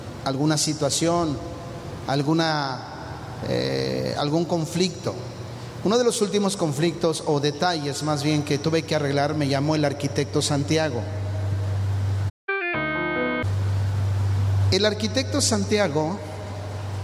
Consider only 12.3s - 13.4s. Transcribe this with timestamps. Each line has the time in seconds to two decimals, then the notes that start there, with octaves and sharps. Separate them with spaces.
12.48 G4
12.61 F4
12.74 D2 D#4
12.95 F3
13.16 B3